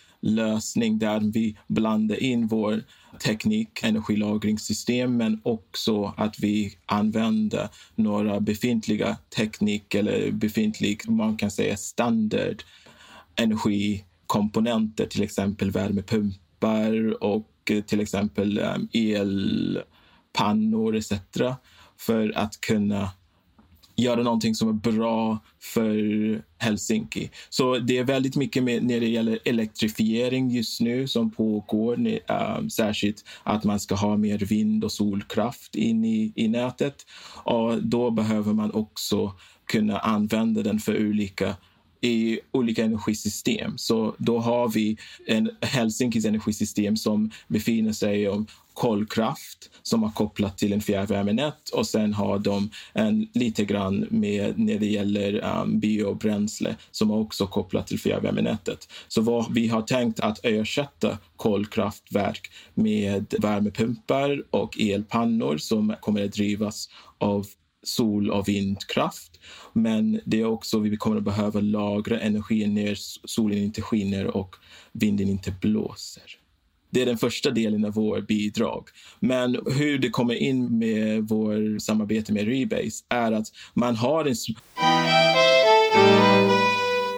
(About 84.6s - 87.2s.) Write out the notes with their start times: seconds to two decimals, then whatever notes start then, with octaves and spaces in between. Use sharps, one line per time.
84.79 E3 B3 D#4 G5 B5
85.07 E5 G5
85.36 C5 E5
85.65 A4
85.92 A2 G3 D#4 A4
86.21 B4
86.49 B4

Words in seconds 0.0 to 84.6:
lösning där vi blandar in vår teknik, energilagringssystem, men också att vi använder några befintliga teknik eller befintlig, man kan säga standard energi komponenter, till exempel värmepumpar och eh, till exempel eh, elpannor etc. för att kunna göra någonting som är bra för Helsinki. Så det är väldigt mycket med, när det gäller elektrifiering just nu som pågår. Um, särskilt att man ska ha mer vind och solkraft in i, i nätet. Och då behöver man också kunna använda den för olika i olika energisystem. Så då har vi en Helsinkis energisystem som befinner sig om kolkraft som har kopplat till en fjärrvärmenät och sen har de en, lite grann med när det gäller um, biobränsle som är också kopplat till fjärrvärmenätet. Så vad vi har tänkt att ersätta kolkraftverk med värmepumpar och elpannor som kommer att drivas av sol och vindkraft. Men det är också vi kommer att behöva lagra energi när solen inte skiner och vinden inte blåser. Det är den första delen av vårt bidrag. Men hur det kommer in med vårt samarbete med Rebase är att man har en